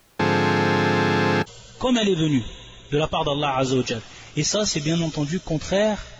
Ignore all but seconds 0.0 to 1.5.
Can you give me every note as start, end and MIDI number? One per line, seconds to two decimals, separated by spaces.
0.19 1.42 44
0.19 1.42 50
0.19 1.42 53
0.19 1.42 60
0.19 1.42 68
0.19 1.42 69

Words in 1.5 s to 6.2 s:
comme elle est venue de la part d'Allah azawajal. Et ça, c'est bien entendu contraire